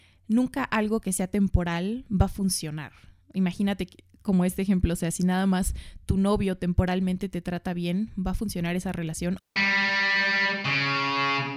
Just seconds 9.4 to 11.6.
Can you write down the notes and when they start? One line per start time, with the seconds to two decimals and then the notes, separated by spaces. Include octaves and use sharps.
9.56 G3
10.66 C#3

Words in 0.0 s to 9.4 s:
nunca algo que sea temporal va a funcionar. Imagínate como este ejemplo, o sea, si nada más tu novio temporalmente te trata bien, ¿va a funcionar esa relación?